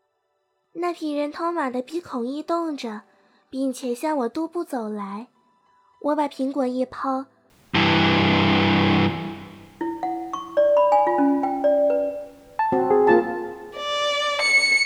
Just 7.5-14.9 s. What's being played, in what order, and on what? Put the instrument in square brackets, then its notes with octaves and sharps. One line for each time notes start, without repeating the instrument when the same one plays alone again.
[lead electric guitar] G2 E3
[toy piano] E4
F#5
C#6
D5
B5
G#5
F4
C#4
G5
D5
B4
[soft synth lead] A5
[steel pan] C4 F#4
[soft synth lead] G#4
[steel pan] A#3 F4 A5
[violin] D5
C#7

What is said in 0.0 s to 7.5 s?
那匹人头马的鼻孔异动着，并且向我踱步走来。我把苹果一抛，